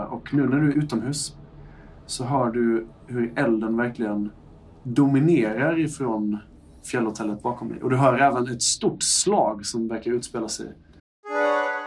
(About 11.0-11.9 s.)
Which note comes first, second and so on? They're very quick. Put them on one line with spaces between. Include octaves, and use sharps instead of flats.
G#4 D4 B4 F#5 C#5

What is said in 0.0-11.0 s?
Och nu när du är utomhus så hör du hur elden verkligen dominerar ifrån fjällhotellet bakom dig. Och du hör även ett stort slag som verkar utspela sig